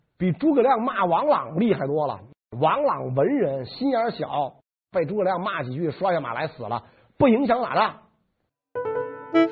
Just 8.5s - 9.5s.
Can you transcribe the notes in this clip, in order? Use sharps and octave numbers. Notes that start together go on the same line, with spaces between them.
B4
A4
B4
E4 A4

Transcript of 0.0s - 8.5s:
比诸葛亮骂王朗厉害多了。王朗文人，心眼小，被诸葛亮骂几句，摔下马来死了，不影响打仗，